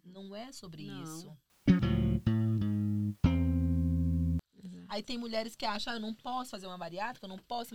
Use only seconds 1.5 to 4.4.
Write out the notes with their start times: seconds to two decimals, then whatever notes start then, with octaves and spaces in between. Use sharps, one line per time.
1.68 F3 F#3 C#4
1.81 C#2 A2 F3 F#3
2.26 A2
2.61 G#2
3.24 E2 C4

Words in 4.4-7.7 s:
Exato. Aí tem mulheres que acham, ah, eu não posso fazer uma bariátrica, eu não posso